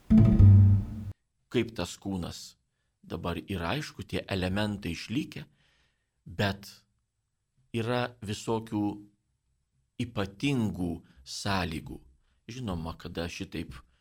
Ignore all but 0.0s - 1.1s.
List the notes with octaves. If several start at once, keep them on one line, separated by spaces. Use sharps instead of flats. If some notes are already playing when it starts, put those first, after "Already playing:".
A3
A2
F#3
G#3
G2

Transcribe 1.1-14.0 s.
kaip tas kūnas. Dabar yra aišku, tie elementai išlikę, bet yra visokių ypatingų sąlygų. Žinoma, kada šitaip